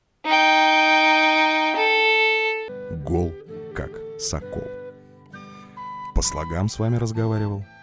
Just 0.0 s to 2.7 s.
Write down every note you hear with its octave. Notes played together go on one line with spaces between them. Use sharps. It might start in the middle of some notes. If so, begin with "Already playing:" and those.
D#4 G5
A4